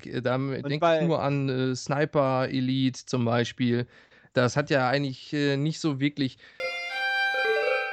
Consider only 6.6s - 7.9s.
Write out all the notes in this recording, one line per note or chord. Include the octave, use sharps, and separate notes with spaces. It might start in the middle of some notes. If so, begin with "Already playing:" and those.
Already playing: C5 F5
G5
C5
A4
D5
B4
C5